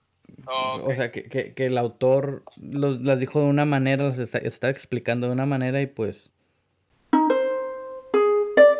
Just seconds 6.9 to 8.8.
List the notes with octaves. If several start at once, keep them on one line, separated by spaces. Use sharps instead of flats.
D#4
C5
G#4
D5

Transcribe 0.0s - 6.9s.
o sea, que, que, que el autor los, las dijo de una manera, las está, estaba explicando de una manera y pues